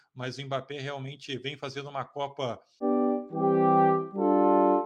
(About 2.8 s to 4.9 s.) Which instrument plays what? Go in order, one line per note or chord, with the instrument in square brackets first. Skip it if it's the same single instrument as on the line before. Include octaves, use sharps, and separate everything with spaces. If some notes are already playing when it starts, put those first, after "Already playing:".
Already playing: [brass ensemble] B3 D4 G4 D5
E3 G3 C4 G4
G3 D4 F4 A4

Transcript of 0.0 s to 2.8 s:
Mas o Mbappé realmente vem fazendo uma Copa